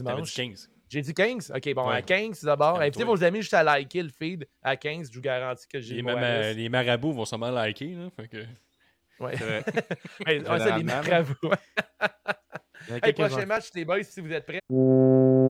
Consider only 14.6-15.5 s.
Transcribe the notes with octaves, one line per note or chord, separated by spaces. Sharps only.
C3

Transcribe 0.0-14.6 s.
t'avais dimanche. dit 15. J'ai dit 15? Ok, bon, Ouais. à 15 d'abord. Invitez vos amis juste à liker le feed. À 15, je vous garantis que j'ai Les, le mot ma- anus. les marabouts vont sûrement liker. Là, fait que... Ouais. c'est. Ouais, ouais, ça, les marabouts. Hey, prochain match, les boys, si vous êtes prêts.